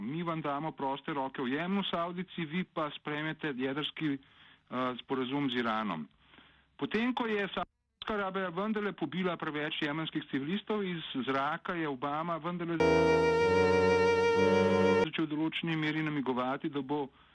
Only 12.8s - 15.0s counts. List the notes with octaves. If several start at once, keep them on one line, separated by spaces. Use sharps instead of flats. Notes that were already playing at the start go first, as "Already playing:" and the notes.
Already playing: E2 C#3 E3 A#4
F#2 D3 F#3
G2 D3 F#3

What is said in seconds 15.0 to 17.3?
začel v določeni meri namigovati, da bo